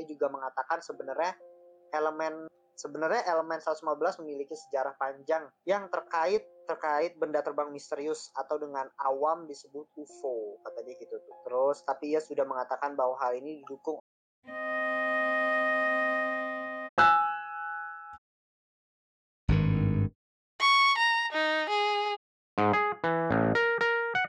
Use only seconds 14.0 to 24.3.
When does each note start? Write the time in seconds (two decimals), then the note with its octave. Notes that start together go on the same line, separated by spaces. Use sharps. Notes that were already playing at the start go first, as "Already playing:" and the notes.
14.48 C4 D#5
16.98 G#5 E6 F#6
19.48 G#1 G2 D#3
20.60 C#6
20.98 A#5
21.32 D#4
21.70 G#4
22.58 G#2
22.73 G#4
23.04 E3
23.31 A1
23.55 A#4
23.81 A#4
24.15 F#5